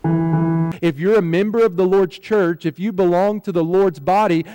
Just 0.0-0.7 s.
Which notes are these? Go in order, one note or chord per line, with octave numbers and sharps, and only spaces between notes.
E3
E3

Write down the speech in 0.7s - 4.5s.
If you're a member of the Lord's church, if you belong to the Lord's body,